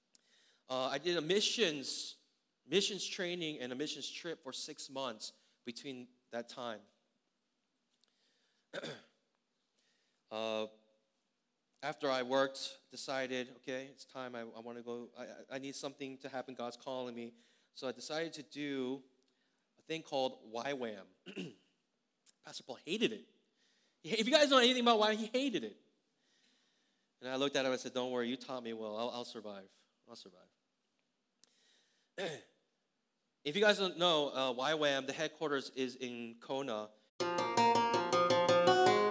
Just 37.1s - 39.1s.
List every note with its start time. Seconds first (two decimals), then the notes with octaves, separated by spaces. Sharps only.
37.20 F3
37.38 A#3
37.57 A#3
37.75 A#3
37.94 F3
38.13 F3
38.30 F3
38.49 F3
38.67 F#4
38.86 G#3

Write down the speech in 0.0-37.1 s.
Uh, I did a missions, missions training and a missions trip for six months between that time. Uh, after I worked, decided, okay, it's time. I, I want to go. I, I need something to happen. God's calling me. So I decided to do a thing called YWAM. Pastor Paul hated it. If you guys know anything about why he hated it. And I looked at him and said, Don't worry, you taught me well. I'll, I'll survive. I'll survive. if you guys don't know, uh, YWAM, the headquarters is in Kona.